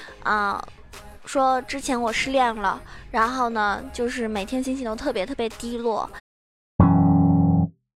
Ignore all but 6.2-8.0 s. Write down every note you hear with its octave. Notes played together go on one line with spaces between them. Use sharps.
E1 F#2 E3 C#4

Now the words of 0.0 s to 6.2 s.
啊，说之前我失恋了。然后呢，就是每天心情都特别特别低落。